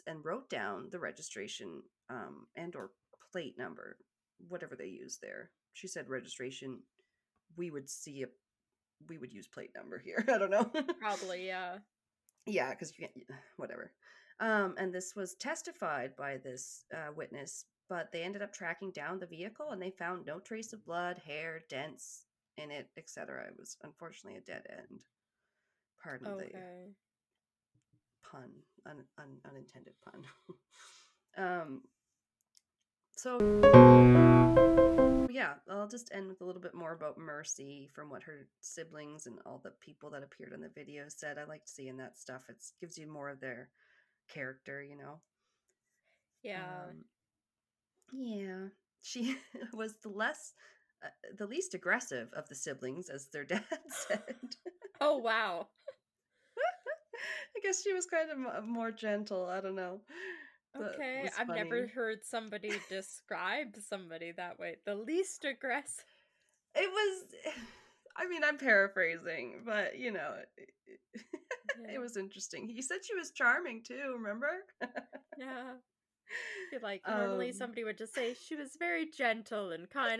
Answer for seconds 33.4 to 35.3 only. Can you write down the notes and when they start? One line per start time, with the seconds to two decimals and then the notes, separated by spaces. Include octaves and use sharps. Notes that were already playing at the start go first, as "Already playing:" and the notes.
Already playing: G#3
33.63 C#5
33.73 B2 C5
34.15 E4
34.56 E4 C5
34.77 C5
34.98 C4 C5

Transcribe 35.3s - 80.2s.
yeah i'll just end with a little bit more about mercy from what her siblings and all the people that appeared in the video said. I liked seeing that stuff. It gives you more of their character you know? Yeah. um, yeah. She was the less uh, the least aggressive of the siblings as their dad said oh wow. i guess she was kind of mo- more gentle i don't know That Okay. I've never heard somebody describe somebody that way. The least aggressive. It was. I mean, I'm paraphrasing, but you know, it- Yeah. it was interesting. He said she was charming too. Remember? Yeah. Like normally Um, somebody would just say she was very gentle and kind